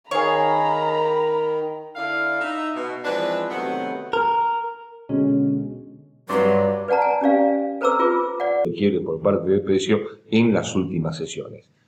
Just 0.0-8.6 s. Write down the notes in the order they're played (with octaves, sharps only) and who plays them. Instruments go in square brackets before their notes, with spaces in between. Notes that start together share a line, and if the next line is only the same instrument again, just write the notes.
[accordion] D#3 [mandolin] G#4 F5 [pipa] C#5 [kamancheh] A#5 B5
[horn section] D3 E4 D5 F5
D#4 E5
B2
E3 F3 G#3 C4 D4 B4
C3 D#3 F#3 A3 B3
[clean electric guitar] A#4
[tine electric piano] B2 D3 G#3 [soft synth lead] C#4
[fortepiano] G2 C6 [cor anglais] F#3 [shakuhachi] B4 [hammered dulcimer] D5
[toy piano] B4 D5 F#5 A5 A#5
G#5
C#4 G4 D5 F5
A4 B4 C5 A#5 D6 E6
F4 G#4 B4 D6
D5 F#5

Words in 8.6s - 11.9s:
de quiebre por parte del precio en las últimas sesiones.